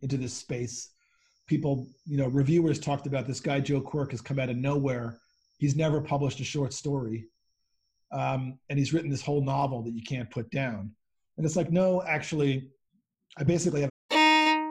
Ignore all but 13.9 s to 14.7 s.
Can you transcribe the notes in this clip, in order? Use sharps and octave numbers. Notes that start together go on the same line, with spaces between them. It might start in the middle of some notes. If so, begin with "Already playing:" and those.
D#4